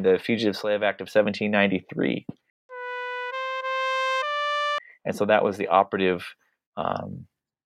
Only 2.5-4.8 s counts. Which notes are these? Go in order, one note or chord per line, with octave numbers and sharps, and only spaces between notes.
B4
C5
C5
D5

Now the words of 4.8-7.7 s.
and so that was the operative um,